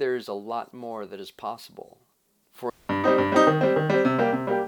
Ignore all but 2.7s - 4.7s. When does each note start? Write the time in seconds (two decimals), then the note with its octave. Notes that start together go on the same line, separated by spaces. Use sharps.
2.89 G2
3.04 G3 C4 D#4
3.18 G2
3.32 G3 C4 D#4
3.47 D#3
3.61 G3 C4
3.76 D#3
3.90 G3 C4
4.05 C3
4.18 G3 A#3 G4
4.33 C3
4.47 G3 A#3 G4